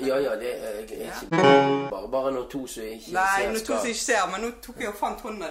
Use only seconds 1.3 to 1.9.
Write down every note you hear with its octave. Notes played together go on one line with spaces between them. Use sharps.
E3
F#3
C#3